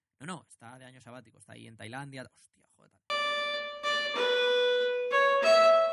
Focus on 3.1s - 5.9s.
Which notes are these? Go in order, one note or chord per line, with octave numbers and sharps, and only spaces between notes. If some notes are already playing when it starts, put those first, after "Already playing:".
Already playing: D5
D5
B4
C#5
E5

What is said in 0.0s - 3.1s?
no, no, está de año sabático, está ahí en Tailandia. Hostia, joder, tal.